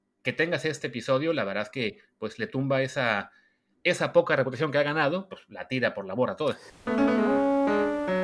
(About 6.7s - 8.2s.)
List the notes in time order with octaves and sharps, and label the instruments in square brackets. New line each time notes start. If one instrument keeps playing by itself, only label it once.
[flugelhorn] A3 [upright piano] B3
[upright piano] C#4
B3
G#3
[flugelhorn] C#4
[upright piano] G#3 [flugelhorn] D4
[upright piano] F#3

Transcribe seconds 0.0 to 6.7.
que tengas este episodio, la verdad es que pues le tumba esa, esa poca reputación que ha ganado, pues la tira por la borra toda.